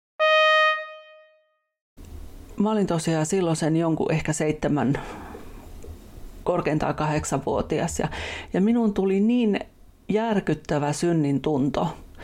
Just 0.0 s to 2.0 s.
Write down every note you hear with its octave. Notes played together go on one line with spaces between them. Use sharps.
D#5